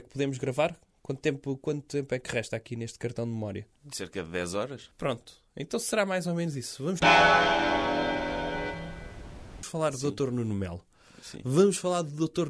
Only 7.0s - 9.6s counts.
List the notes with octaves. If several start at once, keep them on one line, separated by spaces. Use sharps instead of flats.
E2 G2 F#3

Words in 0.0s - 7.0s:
que podemos gravar? Quanto tempo, quanto tempo é que resta aqui neste cartão de memória? De cerca de 10 horas? Pronto. Então será mais ou menos isso. Vamos